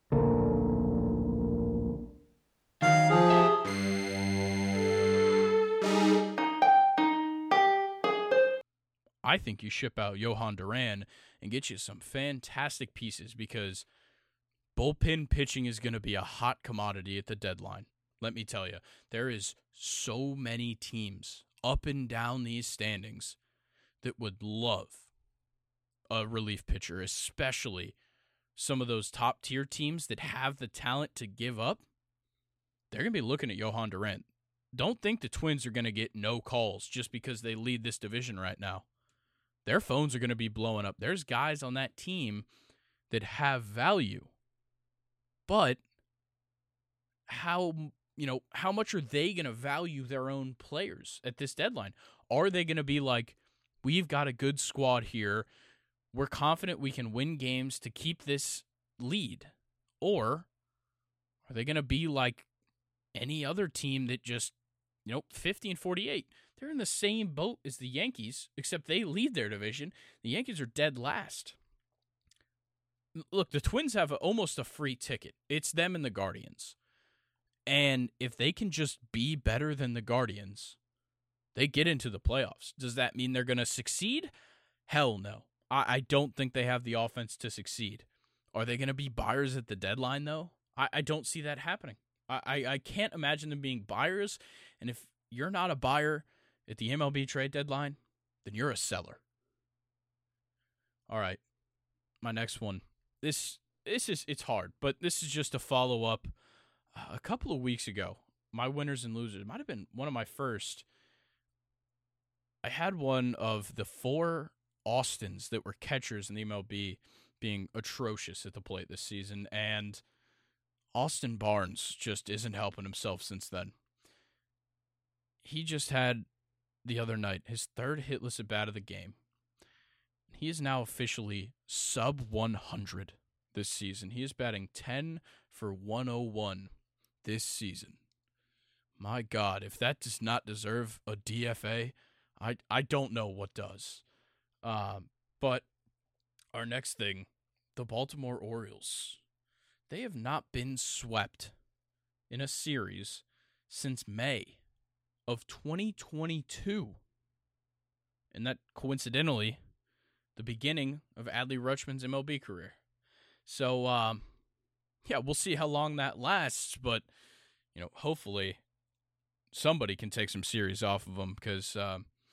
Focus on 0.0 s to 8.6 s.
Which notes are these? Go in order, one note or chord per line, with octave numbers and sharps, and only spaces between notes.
D1 A#1 A#2 D3
D#3 F#3 F5
F3 G#4
G4 E5
G2 C7
A4
G3 D#4 G#4
D#4
G5
D#4
G4
G#4
C5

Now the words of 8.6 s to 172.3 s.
I think you ship out Jhoan Duran and get you some fantastic pieces because bullpen pitching is going to be a hot commodity at the deadline. Let me tell you, there is so many teams up and down these standings that would love a relief pitcher, especially some of those top tier teams that have the talent to give up. They're going to be looking at Jhoan Duran. Don't think the Twins are going to get no calls just because they lead this division right now. Their phones are going to be blowing up. There's guys on that team that have value. But how you know, how much are they going to value their own players at this deadline? Are they going to be like, we've got a good squad here. We're confident we can win games to keep this lead. Or are they going to be like any other team that just, you know, 50 and 48? They're in the same boat as the Yankees, except they lead their division. The Yankees are dead last. Look, the Twins have a, almost a free ticket. It's them and the Guardians. And if they can just be better than the Guardians, they get into the playoffs. Does that mean they're going to succeed? Hell no. I, I don't think they have the offense to succeed. Are they going to be buyers at the deadline, though? I, I don't see that happening. I, I, I can't imagine them being buyers. And if you're not a buyer at the MLB trade deadline, then you're a seller. All right. My next one. This this is it's hard, but this is just a follow up. Uh, a couple of weeks ago, my winners and losers might have been one of my first. I had one of the four Austins that were catchers in the MLB being atrocious at the plate this season, and Austin Barnes just isn't helping himself since then. He just had the other night his third hitless at bat of the game. He is now officially sub 100 this season. He is batting 10 for 101 this season. My God, if that does not deserve a DFA, I I don't know what does. Um, but our next thing, the Baltimore Orioles, they have not been swept in a series since May of 2022. And that coincidentally, the beginning of Adley Rutschman's MLB career. So, um, yeah, we'll see how long that lasts, but you know, hopefully somebody can take some series off of him because um,